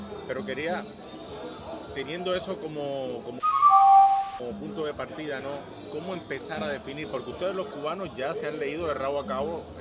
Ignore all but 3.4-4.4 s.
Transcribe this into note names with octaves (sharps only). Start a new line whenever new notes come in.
D#6
C#6
D6
G5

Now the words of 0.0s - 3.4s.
pero quería teniendo eso como,